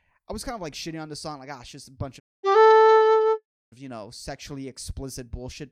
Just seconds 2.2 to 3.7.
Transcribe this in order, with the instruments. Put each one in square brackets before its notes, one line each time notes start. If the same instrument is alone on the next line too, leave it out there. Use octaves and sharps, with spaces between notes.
[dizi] G4
A4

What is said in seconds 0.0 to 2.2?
I was kind of like shitting on the song, like, ah, it's just a bunch